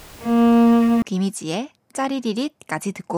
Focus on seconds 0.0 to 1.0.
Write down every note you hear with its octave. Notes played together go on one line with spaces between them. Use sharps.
A#3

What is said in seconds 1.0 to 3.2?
김희지의 짜리리릿까지 듣고